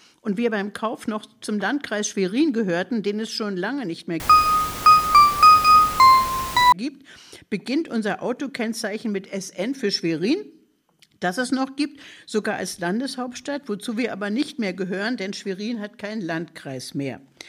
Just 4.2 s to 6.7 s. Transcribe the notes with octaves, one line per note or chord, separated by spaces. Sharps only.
D#6
D#6
D6
D#6
D#6
C6
B5